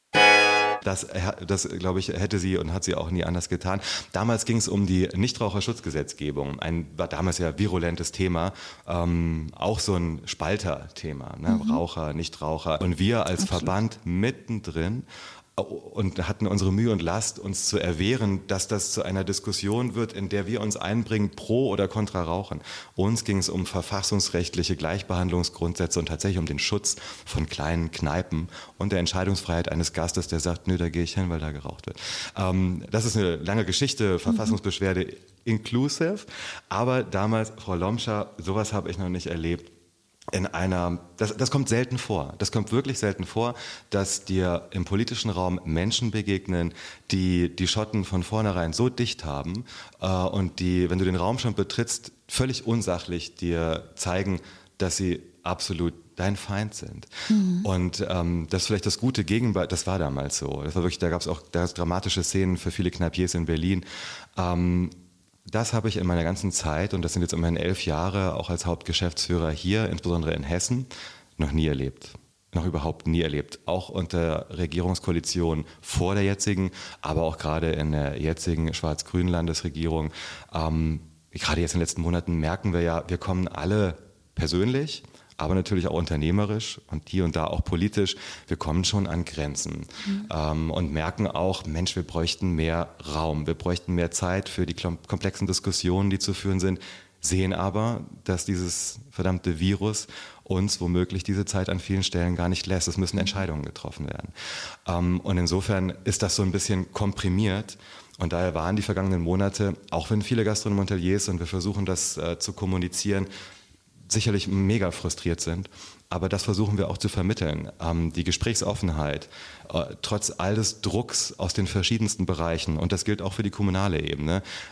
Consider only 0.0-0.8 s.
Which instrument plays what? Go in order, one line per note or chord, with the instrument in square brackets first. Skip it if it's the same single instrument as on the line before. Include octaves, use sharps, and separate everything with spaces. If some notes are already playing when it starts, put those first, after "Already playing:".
[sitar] G#2 B3 [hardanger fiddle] G#5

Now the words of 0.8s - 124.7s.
Das, das glaube ich, hätte sie und hat sie auch nie anders getan. Damals ging es um die Nichtraucherschutzgesetzgebung. Ein war damals ja virulentes Thema, ähm, auch so ein Spalter-Thema, ne? Mhm. Raucher, Nichtraucher. Und wir als Absolut. Verband mittendrin und hatten unsere Mühe und Last, uns zu erwehren, dass das zu einer Diskussion wird, in der wir uns einbringen, pro oder contra Rauchen. Uns ging es um verfassungsrechtliche Gleichbehandlungsgrundsätze und tatsächlich um den Schutz von kleinen Kneipen und der Entscheidungsfreiheit eines Gastes, der sagt, nö, da gehe ich hin, weil da geraucht wird. Ähm, das ist eine lange Geschichte, Verfassungsbeschwerde inclusive, aber damals, Frau Lomscher, sowas habe ich noch nicht erlebt in einer, das, das kommt selten vor. Das kommt wirklich selten vor, dass dir im politischen Raum Menschen begegnen, die die Schotten von vornherein so dicht haben äh, und die, wenn du den Raum schon betrittst, völlig unsachlich dir zeigen, dass sie absolut dein Feind sind. Mhm. Und ähm, das ist vielleicht das gute Gegenbeispiel, das war damals so. Das war wirklich, da gab es auch da dramatische Szenen für viele Kneipiers in Berlin. Ähm, das habe ich in meiner ganzen Zeit, und das sind jetzt immerhin elf Jahre, auch als Hauptgeschäftsführer hier, insbesondere in Hessen, noch nie erlebt. Noch überhaupt nie erlebt. Auch unter Regierungskoalition vor der jetzigen, aber auch gerade in der jetzigen schwarz-grünen Landesregierung. Ähm, gerade jetzt in den letzten Monaten merken wir ja, wir kommen alle persönlich aber natürlich auch unternehmerisch und hier und da auch politisch. Wir kommen schon an Grenzen mhm. ähm, und merken auch, Mensch, wir bräuchten mehr Raum, wir bräuchten mehr Zeit für die komplexen Diskussionen, die zu führen sind, sehen aber, dass dieses verdammte Virus uns womöglich diese Zeit an vielen Stellen gar nicht lässt. Es müssen Entscheidungen getroffen werden. Ähm, und insofern ist das so ein bisschen komprimiert. Und daher waren die vergangenen Monate, auch wenn viele Gastronomen Hoteliers, und wir versuchen das äh, zu kommunizieren, sicherlich mega frustriert sind. Aber das versuchen wir auch zu vermitteln. Ähm, die Gesprächsoffenheit, äh, trotz all des Drucks aus den verschiedensten Bereichen, und das gilt auch für die kommunale Ebene,